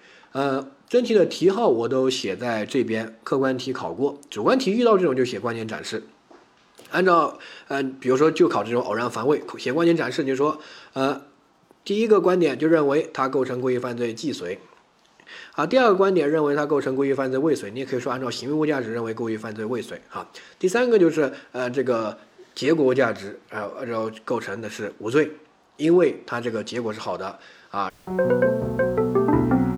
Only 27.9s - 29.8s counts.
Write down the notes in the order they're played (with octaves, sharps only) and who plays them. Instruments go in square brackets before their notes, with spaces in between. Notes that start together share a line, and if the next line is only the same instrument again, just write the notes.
[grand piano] F#3
[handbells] C5
[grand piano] B2
[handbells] B4
[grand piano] A3 [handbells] C5
[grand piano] B1
[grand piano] F#3 [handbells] C5
[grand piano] B2 [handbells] A4
[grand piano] A3 [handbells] G4
[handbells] D4
[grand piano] B1 [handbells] E4
[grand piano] F#3 [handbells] C4